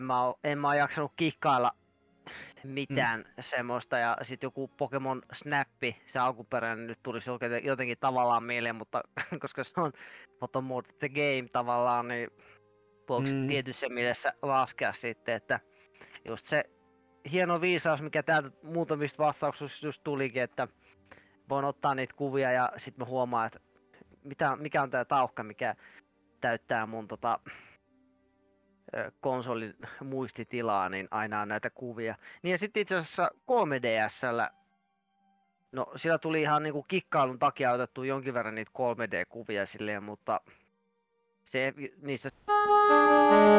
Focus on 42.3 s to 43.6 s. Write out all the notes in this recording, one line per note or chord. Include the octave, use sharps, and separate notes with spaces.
G#4
G#4
D4
D4
G#3